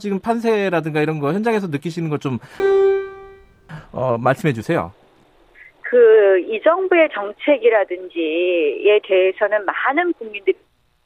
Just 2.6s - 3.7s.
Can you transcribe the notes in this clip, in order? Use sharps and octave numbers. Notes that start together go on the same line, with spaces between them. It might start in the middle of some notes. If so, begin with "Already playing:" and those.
Already playing: G4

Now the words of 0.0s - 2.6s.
지금 판세라든가 이런 거 현장에서 느끼시는 것 좀